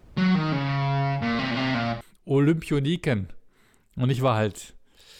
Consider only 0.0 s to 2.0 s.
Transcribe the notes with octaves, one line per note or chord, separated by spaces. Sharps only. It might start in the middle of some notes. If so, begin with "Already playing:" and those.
F#3
D#3
C#3
A#2
C3
A#2
C3
A#2